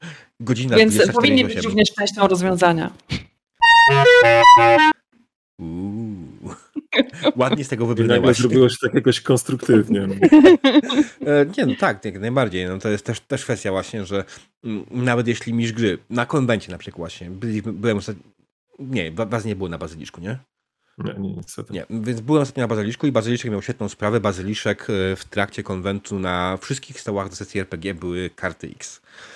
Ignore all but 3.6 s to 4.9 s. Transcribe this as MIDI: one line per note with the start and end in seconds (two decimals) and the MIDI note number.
3.63 3.87 82
3.88 4.03 49
4.03 4.20 71
4.22 4.41 46
4.42 4.53 83
4.57 4.75 46
4.77 4.88 63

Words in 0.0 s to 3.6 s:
Godzina Więc powinni być również częścią rozwiązania.